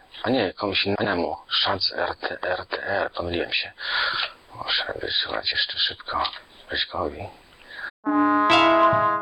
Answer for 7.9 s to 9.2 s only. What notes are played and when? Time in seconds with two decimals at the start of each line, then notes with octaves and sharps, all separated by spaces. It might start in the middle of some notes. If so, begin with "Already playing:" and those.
8.06 G#3 D4
8.50 E4 E5 F5 A5 C#7
8.82 C6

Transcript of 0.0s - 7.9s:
a nie, komuś innemu. Szac RT, RTR, pomyliłem się. Muszę wysłać jeszcze szybko Grześkowi.